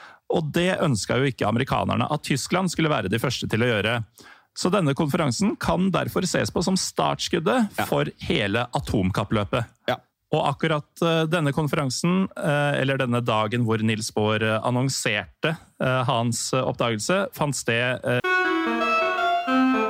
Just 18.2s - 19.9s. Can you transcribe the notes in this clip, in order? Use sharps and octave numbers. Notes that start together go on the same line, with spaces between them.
F#4
E4
A#3
E5
F#4
F5
C4
A3